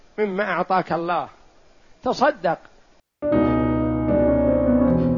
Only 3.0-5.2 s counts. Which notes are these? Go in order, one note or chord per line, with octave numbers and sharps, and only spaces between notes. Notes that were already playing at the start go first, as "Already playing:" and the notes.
D4
C#2 B2 D#4
C#2 B2 D4
C#4
C4
B3
C#4
E2 B2 C4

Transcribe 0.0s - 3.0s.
مما أعطاك الله. تصدق.